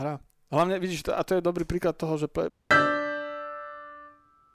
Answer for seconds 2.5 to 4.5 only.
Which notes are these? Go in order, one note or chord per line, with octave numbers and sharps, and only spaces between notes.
D4 E6 G6 B6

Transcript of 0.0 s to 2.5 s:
hra. Hlavne vidíš, a to je dobrý príklad toho, že pre,